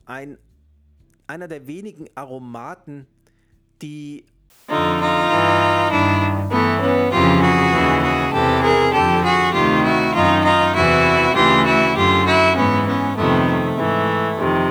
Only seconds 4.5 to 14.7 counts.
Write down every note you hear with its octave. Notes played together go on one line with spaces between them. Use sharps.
F2 D3 D#4 F4
D#4 F4
G2 E3
G2 D#3 D4 E4
G2 E3 A3 B3
B3 C#4
F2 C#3 E3 F4 G4
F#4 G#4
D#2 C#3 E3
F#4 G#4
E2 C3 E3 G4 A4
G#4 A#4
F2 D3 G4 A4
F#4 G#4
D2 C3 D#3 F4 G4
E4 F#4
F#2 D#3 D#4 F4
D#4 F4
E2 C3 E3 E4 F#4
D2 C#3 E3 F4 G4
E4 F#4
F#2 D3 F4 G4
E4 F#4
G#2 E3 B3 C#4
B3 C#4
F2 C3 D#3 A3 B3
A3
G#2 E3
F2 C3 D#3